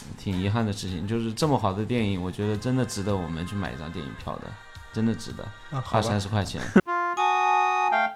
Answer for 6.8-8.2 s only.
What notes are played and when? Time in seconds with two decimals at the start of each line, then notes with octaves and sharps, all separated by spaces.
6.87 F4
7.17 F#4 G#5 A5 D#6
7.92 A3 F5 G5